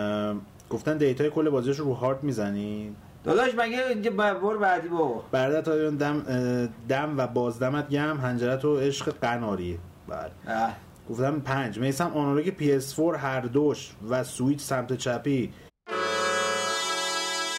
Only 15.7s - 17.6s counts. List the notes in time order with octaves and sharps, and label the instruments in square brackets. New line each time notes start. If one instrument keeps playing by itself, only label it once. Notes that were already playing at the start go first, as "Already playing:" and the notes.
[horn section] G#2 F#3 A3 E4
C#3 F#3 A3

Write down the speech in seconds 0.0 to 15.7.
گفتن data ی کل بازیش رو هارد می‌زنی؟ داداش مگه اینجا بر بعدی بابا. برادر تا دم دم و بازدمت گرم حنجرت و عشق قناری بله. گفتم پنج. میسم analog PS4 هر دوش و سویچ سمت چپی